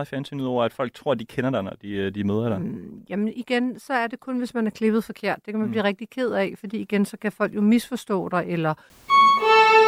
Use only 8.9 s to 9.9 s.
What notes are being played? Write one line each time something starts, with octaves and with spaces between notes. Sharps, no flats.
C#6
A4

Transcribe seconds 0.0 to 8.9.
i fjernsynet over, at folk tror, at de kender dig, når de, øh, de møder dig? Mm, Jamen igen, så er det kun, hvis man er klippet forkert. Det kan man mm. blive rigtig ked af, fordi igen, så kan folk jo misforstå dig, eller